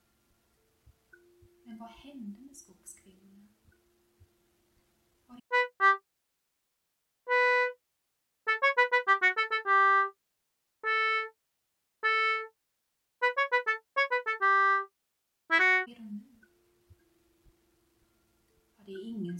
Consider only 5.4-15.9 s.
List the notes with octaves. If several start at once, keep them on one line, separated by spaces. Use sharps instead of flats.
B4
G4
B4
A4
C#5
B4
B4
G4
F#4
A4
A4
G4
A4
A4
B4
C#5
B4
A4
C#5
B4
A4
G4
E4
F#4